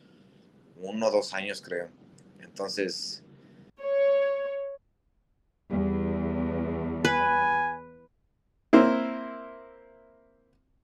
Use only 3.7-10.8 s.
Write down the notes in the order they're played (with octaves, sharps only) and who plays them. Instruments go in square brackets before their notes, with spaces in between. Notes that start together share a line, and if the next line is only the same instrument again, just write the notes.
[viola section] C#5
[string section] E2 [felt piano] G3
[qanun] B4 [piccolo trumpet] G#5
[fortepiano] A#3 C4 E4